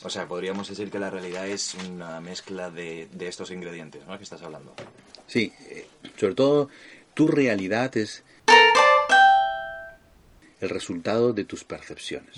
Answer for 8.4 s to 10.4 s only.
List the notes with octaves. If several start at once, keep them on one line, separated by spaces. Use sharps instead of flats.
A4 A#4 A#5
C5 D5 A5
E5 G5